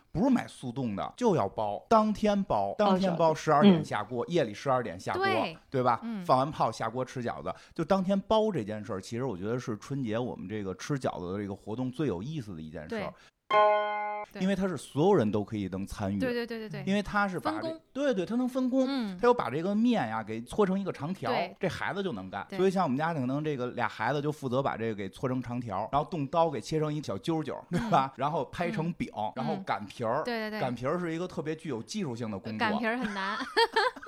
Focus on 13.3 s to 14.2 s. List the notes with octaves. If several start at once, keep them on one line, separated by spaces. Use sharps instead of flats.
G#3 C6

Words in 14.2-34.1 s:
因为它是所有人都可以能参与，对对对对对，因为它是把这，对对，它能分工，它又把这个面呀给搓成一个长条，这孩子就能干。所以像我们家可能这个俩孩子就负责把这个给搓成长条，然后动刀给切成一小揪揪，对吧？然后拍成饼，然后擀皮儿，对对对，擀皮儿是一个特别具有技术性的工作，擀皮儿很难。